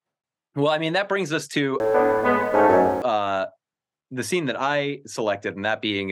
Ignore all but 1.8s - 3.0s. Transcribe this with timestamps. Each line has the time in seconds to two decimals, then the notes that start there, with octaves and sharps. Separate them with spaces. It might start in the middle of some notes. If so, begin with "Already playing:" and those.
Already playing: A2
1.93 B3 D4
2.23 G#3 B3
2.53 G#2 A3 C#4
2.68 F#2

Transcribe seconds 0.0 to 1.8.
Well, I mean, that brings us to